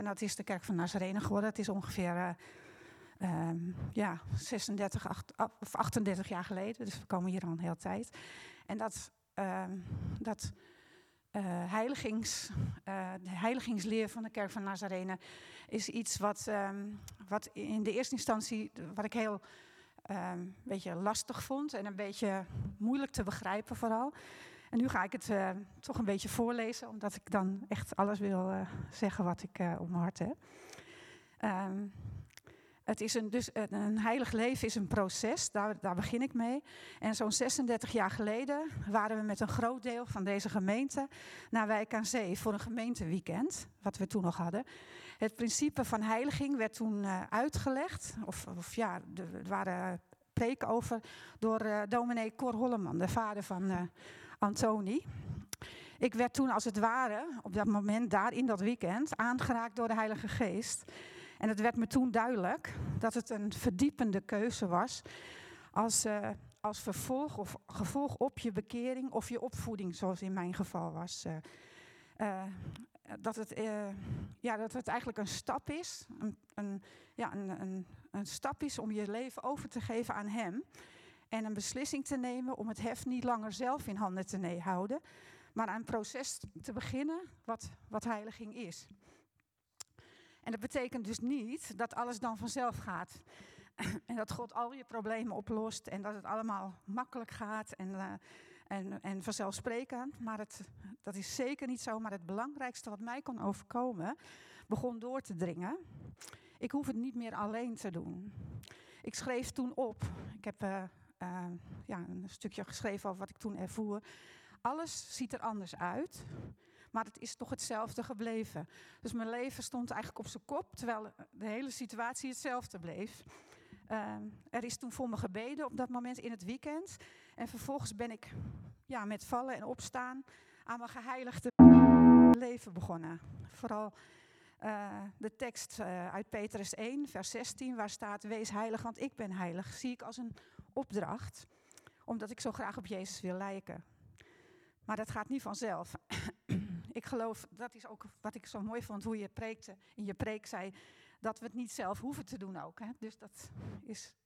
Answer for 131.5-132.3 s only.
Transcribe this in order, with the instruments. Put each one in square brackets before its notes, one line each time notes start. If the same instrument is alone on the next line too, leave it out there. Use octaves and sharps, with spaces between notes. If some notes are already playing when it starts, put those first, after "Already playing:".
[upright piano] E2